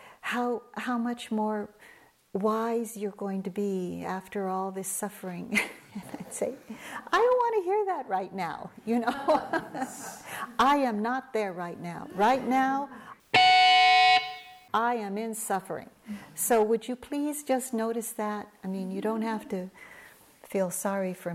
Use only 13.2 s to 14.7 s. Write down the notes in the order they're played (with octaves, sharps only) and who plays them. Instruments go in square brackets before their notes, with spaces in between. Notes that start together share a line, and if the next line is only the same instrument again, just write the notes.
[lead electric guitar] A4 F#5